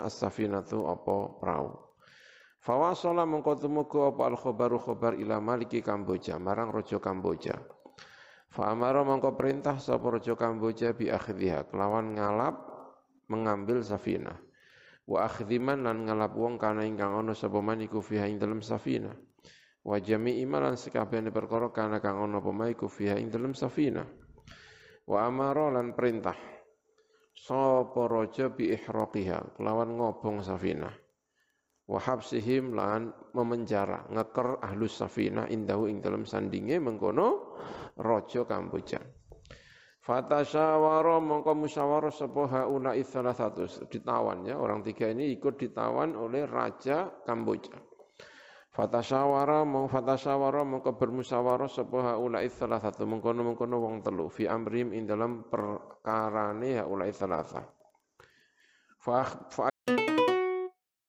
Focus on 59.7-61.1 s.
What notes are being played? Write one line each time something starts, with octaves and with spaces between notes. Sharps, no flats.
B3
A4
D#4
B4
F#4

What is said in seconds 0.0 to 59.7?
as-safinatu apa prau. Fawasala mongko tumuku apa al khobaru khobar ila maliki Kamboja marang rojo Kamboja. Fa amara mongko perintah sapa raja Kamboja bi akhdhiha kelawan ngalap mengambil safinah wa akhdhiman lan ngalap wong kana ingkang ana sapa maniku fiha ing dalem safinah wa jami'i malan sekabehane perkara kana kang ana apa maiku fiha ing dalem safinah wa amara lan perintah. Sapa raja bi ihraqiha kelawan ngobong safinah wa habsihim lan memenjara ngeker ahlus safinah indahu ing dalem sandinge mengkono raja Kamboja Fatasyawara mongko musyawarah sapa hauna satu. Ditawan ya orang tiga ini ikut ditawan oleh raja Kamboja. Fatasyawara mong fatasyawara mongko bermusyawarah sapa hauna satu. Mengkono-mengkono wong telu. Fi amrim ing dalam perkarane haula tsalatsa. Fa fa